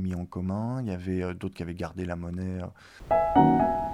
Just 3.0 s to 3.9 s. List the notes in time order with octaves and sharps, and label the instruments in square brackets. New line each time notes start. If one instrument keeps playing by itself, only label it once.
[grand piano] E5 G#5
D#3 F#3 A#3 C#4 F#5 A#5
E5 G#5